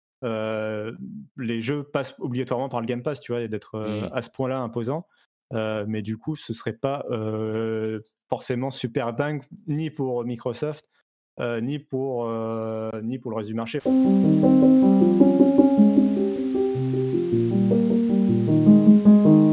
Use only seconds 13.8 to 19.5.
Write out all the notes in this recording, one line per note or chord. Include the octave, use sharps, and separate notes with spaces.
C4
G3
D#3
C4
C4
G3
F3
C#4
C#4
C#4
G#3
C#4
G4
C4
G4
C3
G4
F3
A#2
G3
A#3
A#3
G3
A#2
D#3
G#3
G#3
G#3
D#3